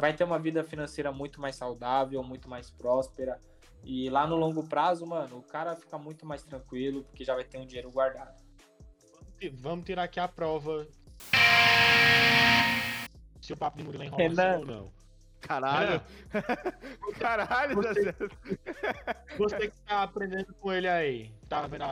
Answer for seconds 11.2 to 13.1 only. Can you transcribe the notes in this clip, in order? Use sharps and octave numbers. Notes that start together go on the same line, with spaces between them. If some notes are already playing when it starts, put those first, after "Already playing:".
A#3 C4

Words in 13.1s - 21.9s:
se o papo de Murilo é enrolação ou não. Caralho. Caralho, Você- Zé. Você que tá aprendendo com ele aí, tá vendo?